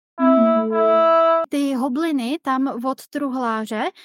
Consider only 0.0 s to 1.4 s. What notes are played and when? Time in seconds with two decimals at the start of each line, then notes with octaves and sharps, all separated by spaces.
0.19 C4 E4
0.37 A#3
0.54 A3
0.73 E4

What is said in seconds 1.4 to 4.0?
ty hobliny tam od truhláře